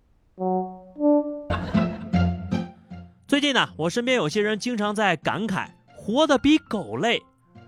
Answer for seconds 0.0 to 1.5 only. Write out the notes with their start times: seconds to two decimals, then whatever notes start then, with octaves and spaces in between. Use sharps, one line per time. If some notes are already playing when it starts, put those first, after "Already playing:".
0.39 F#3
0.98 D4